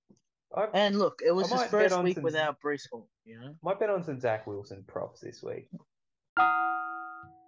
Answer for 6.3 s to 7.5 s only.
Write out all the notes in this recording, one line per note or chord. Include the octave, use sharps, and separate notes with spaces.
E4 F#5 D#6 F6